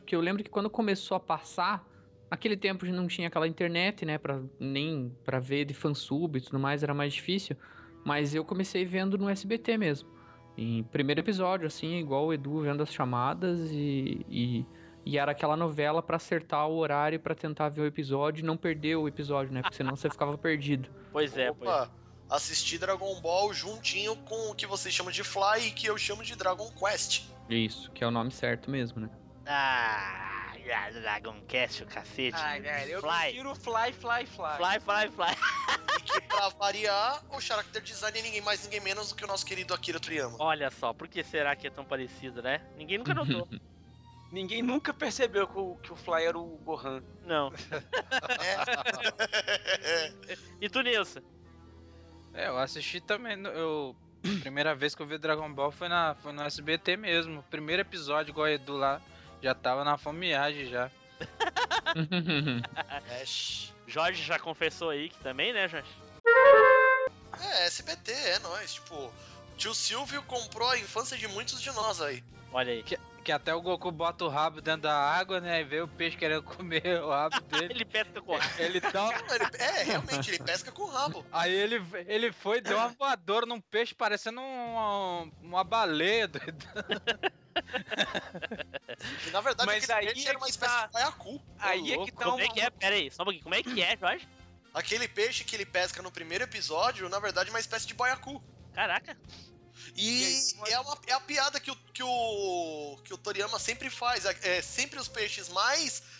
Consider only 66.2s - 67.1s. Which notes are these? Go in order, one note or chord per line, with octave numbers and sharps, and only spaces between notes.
A#4
C5
C#5
A4
C5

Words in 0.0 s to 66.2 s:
porque eu lembro que quando começou a passar, naquele tempo não tinha aquela internet, né, pra, nem pra ver de fansub e tudo mais, era mais difícil, mas eu comecei vendo no SBT mesmo. Em primeiro episódio, assim, igual o Edu vendo as chamadas e, e, e era aquela novela pra acertar o horário pra tentar ver o episódio e não perder o episódio, né, porque senão você ficava perdido. Pois é, pois é. Opa, assisti Dragon Ball juntinho com o que vocês chamam de Fly e que eu chamo de Dragon Quest. Isso, que é o nome certo mesmo, né? Ah, ah, Dragon Cast, o cacete. Ai, velho, eu Fly. prefiro Fly, Fly, Fly. Fly, fly, fly. E que, pra variar, o character design é ninguém mais, ninguém menos do que o nosso querido Akira Toriyama. Olha só, por que será que é tão parecido, né? Ninguém nunca notou. Ninguém nunca percebeu que o, que o Fly era o Gohan. Não. É. E tu, Nilson? É, eu assisti também. Eu, primeira vez que eu vi Dragon Ball foi, na, foi no SBT mesmo. Primeiro episódio, igual o Edu lá, já tava na fomeagem já. É. Jorge já confessou aí que também, né, Jorge?